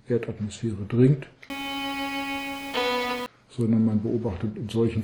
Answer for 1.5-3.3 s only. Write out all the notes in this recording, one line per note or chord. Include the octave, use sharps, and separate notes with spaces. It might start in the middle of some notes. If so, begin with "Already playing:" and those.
Already playing: C#4
B3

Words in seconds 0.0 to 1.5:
Erdatmosphäre dringt,